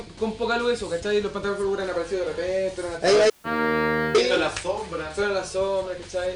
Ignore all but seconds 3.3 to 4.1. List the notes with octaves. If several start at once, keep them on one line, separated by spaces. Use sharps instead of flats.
D#2 A#3